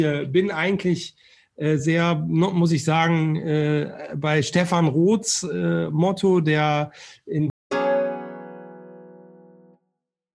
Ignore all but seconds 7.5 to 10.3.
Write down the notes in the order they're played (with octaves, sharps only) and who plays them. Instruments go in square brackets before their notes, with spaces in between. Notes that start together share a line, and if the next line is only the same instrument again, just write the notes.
[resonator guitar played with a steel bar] E3 F#3 B3 C#4 G#4 C#5